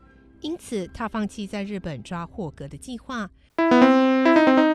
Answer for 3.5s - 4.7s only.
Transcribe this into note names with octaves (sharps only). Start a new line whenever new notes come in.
E4
B3
C4
E4
D#4
C4
D#4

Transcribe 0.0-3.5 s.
因此，他放弃在日本抓霍格的计划，